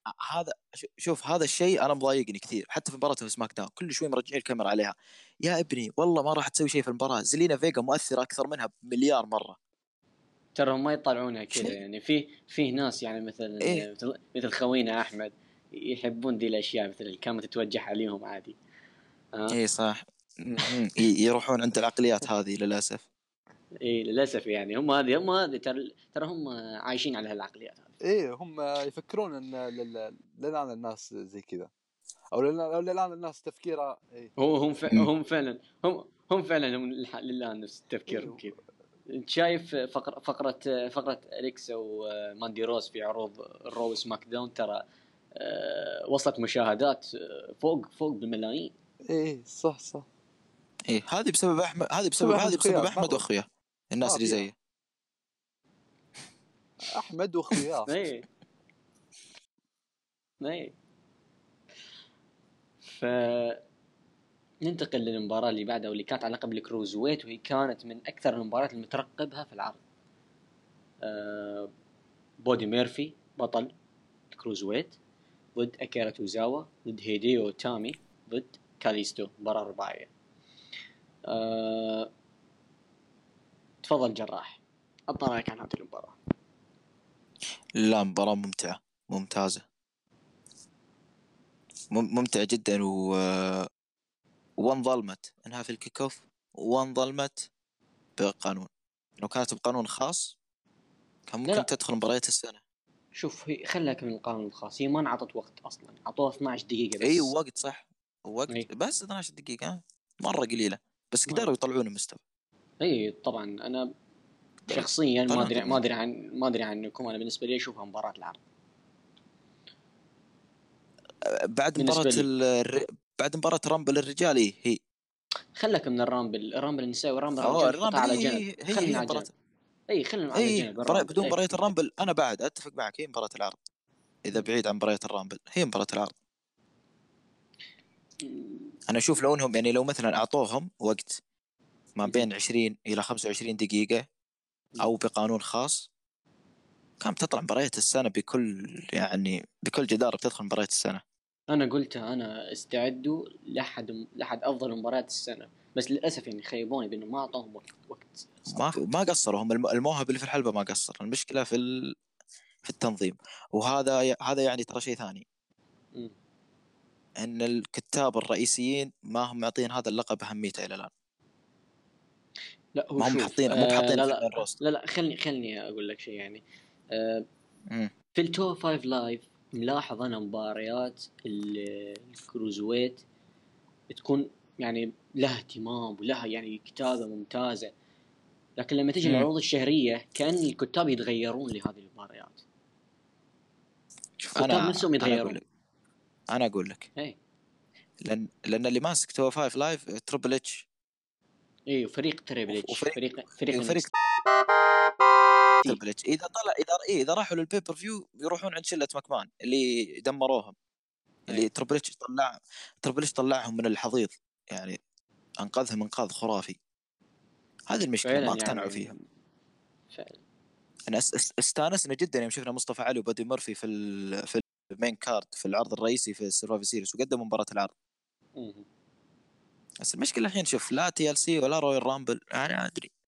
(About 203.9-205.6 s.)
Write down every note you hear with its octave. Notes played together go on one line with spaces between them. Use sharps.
A5 A#5 D#6
G4 D#5 E5 C6 E6 F#6
G#4 A#4 D#5 G5 C6
G4 C5 B5 C6 D#6 F6